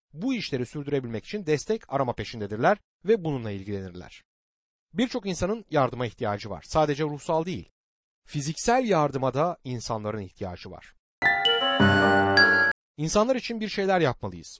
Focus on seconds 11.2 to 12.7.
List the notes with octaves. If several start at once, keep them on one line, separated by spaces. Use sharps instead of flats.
F5 G5 A6 B6
A#4 F#7
C4 C#5
G2 D#5 F#6
A#4 D5 G5
C#4 E4 A4 F6 G#6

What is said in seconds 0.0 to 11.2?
bu işleri sürdürebilmek için destek arama peşindedirler ve bununla ilgilenirler. Birçok insanın yardıma ihtiyacı var. Sadece ruhsal değil. Fiziksel yardıma da insanların ihtiyacı var.